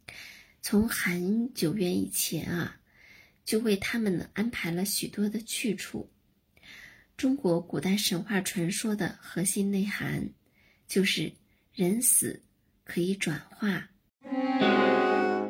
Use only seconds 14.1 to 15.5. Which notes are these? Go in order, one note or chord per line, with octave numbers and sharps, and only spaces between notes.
C4 C#4
C2 G#3 F#4
G#2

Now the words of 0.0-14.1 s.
从很久远以前啊，就为他们呢安排了许多的去处。中国古代神话传说的核心内涵，就是人死可以转化